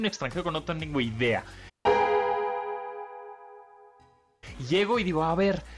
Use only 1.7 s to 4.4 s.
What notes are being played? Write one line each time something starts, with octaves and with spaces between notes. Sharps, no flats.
G#4 B4 F5 G5 A#5